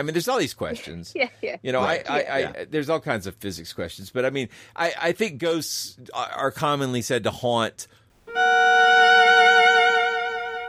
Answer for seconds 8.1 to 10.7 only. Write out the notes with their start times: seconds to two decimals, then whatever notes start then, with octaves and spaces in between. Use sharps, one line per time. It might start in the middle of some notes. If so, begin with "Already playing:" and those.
8.32 A#4 F#5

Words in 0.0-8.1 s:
I mean, there's all these questions. Yeah, yeah. You know, Right. I, I, I, Yeah. there's all kinds of physics questions, but I mean, I, I think ghosts are are commonly said to haunt